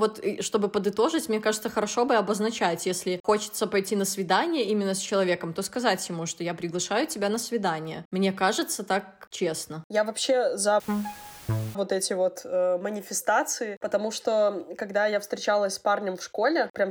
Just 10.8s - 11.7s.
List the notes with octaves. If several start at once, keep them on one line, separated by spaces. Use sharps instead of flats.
G#3
G#5
A2